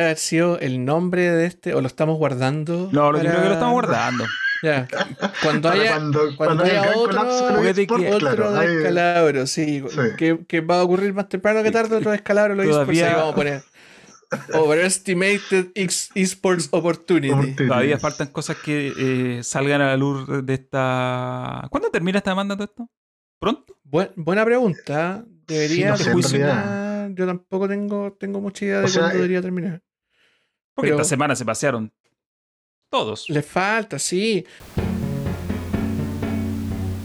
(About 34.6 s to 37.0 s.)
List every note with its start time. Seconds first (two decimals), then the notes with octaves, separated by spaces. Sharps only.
34.77 F2 F#3 A3
35.02 C#3
35.25 F2 F3 G#3
35.49 F2 G#3 B3
35.73 F#2 A3 C#4
35.98 D3
36.22 F#2 A3 C#4
36.47 F#2
36.70 F#2